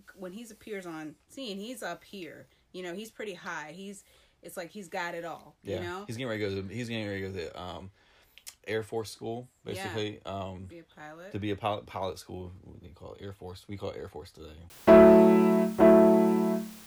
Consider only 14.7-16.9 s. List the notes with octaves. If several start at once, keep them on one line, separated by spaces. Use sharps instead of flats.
F#3 A3 E4
F#3 A3 E4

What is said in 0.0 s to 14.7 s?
when he appears on scene, he's up here. You know, he's pretty high. He's it's like he's got it all. Yeah, You know, he's getting ready to go. To, he's getting ready to go to um, Air Force school, basically. Um, be a pilot. to be a pilot, pilot school. What do you call it? Air Force. We call it Air Force today.